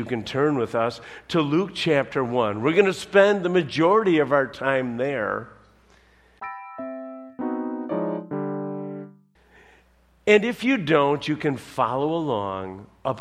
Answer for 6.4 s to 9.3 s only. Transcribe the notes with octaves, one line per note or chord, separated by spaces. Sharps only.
G5 B5 E6 A6 A#6 D7
C4 E5
B3 C4 D#4 F#4
F3 G#3 D#4 E4 C#5 D5
D3 G3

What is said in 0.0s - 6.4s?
you can turn with us to Luke chapter 1. We're going to spend the majority of our time there.